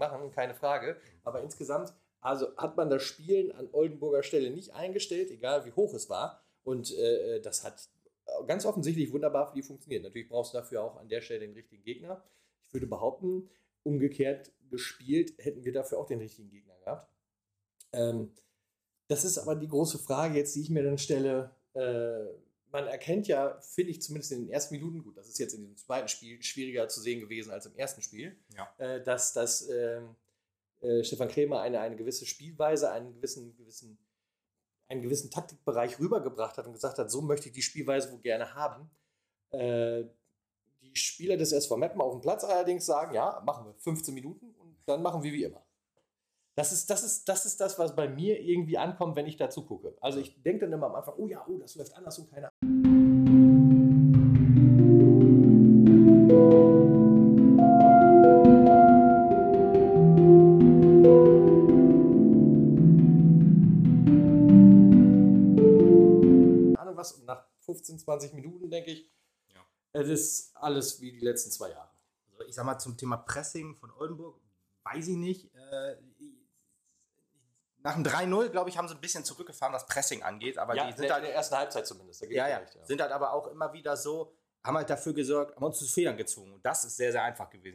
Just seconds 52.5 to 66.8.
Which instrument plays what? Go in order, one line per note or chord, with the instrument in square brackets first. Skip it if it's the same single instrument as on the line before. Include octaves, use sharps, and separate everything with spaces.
[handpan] C4
C4
C3
C4
D3
C4
D3
B2
B2
D4
F4
G4
C4
A3
A3
E4
E4
B4
B4
D3
A3
C4
C4
F5
F5
F4
B4
B3
F5
B3
B3
G4
G4
G4
E3
F4
F4
B3
F4
B4
G4
E4
C4
D4
A3
D3
D3
E3
B3
E3
G3
B2
B3
D4
B2
G3
B3
B3
D4
F3
A4
F4
B3
C4
C4